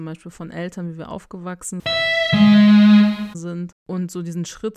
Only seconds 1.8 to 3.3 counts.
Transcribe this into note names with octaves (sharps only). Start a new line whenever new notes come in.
E5
G#3